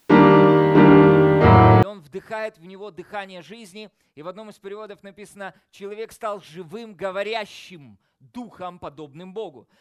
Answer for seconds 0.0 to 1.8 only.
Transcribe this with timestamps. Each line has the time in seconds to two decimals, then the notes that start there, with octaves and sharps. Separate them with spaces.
0.09 D#3 G3 A#3 D4 G4
0.75 D#3 G3 A#3 D4 G4
1.40 A2 F#3 A#3 D#4